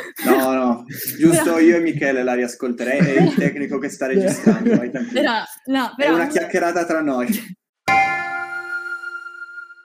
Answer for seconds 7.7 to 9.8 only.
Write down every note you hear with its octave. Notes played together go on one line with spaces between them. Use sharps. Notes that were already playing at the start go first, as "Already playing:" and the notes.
F4 G5 F6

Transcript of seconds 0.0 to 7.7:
No, no, giusto però... io e Michele la riascolterei, è il tecnico che sta registrando, vai però, no, però... È una chiacchierata tra noi.